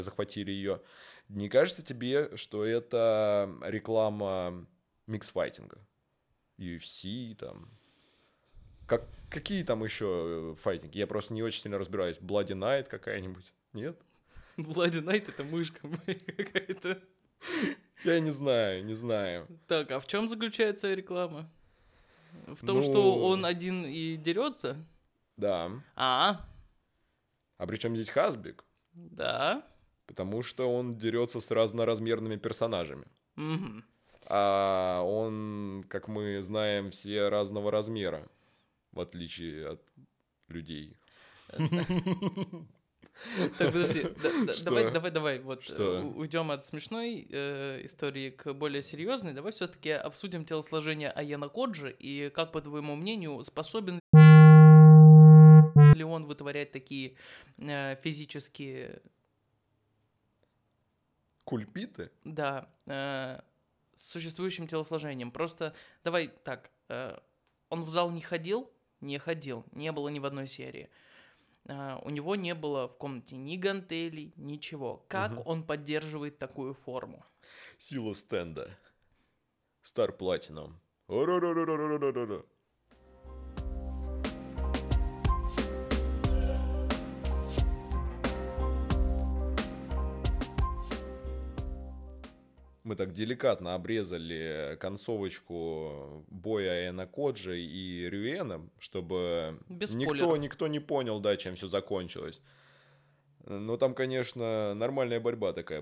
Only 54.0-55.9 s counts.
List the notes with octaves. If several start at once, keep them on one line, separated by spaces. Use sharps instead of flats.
D#3
D3